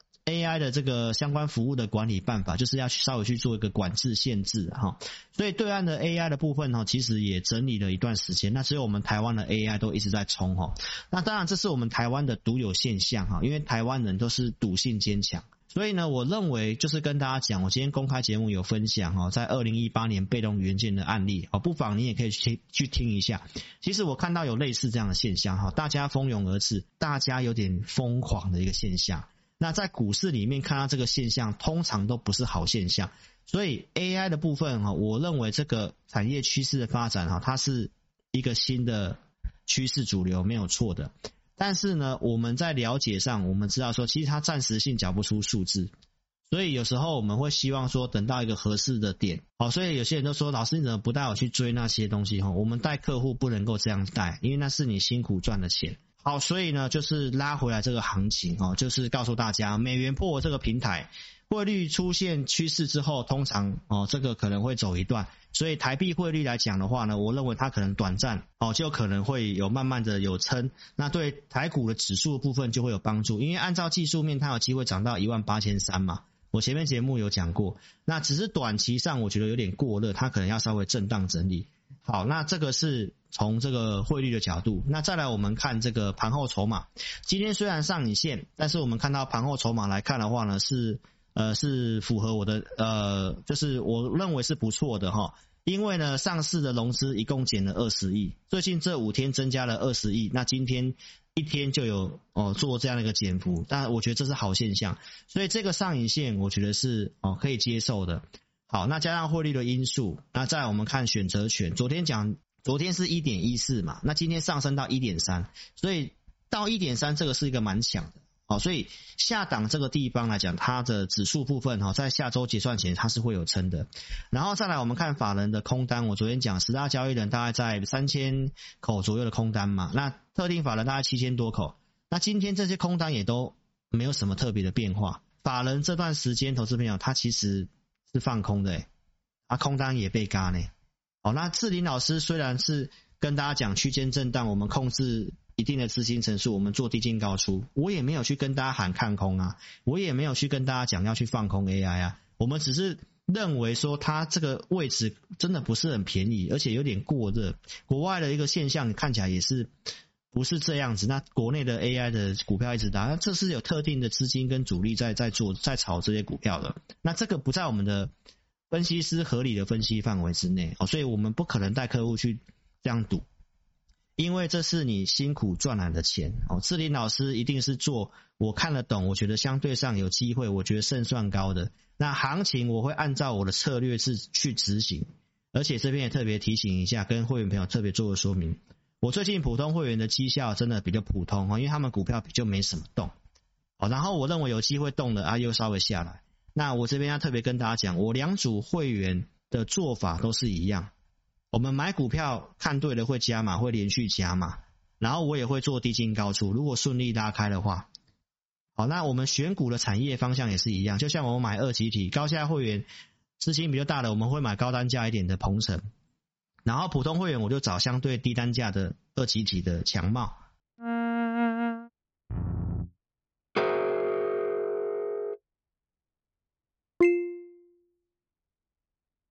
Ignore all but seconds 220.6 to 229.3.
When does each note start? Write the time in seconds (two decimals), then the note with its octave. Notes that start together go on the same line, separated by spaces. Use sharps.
220.81 A#3
222.31 A1 F2
223.56 F#4 G#4 A#4 C5 E5
227.00 F4 C7 E7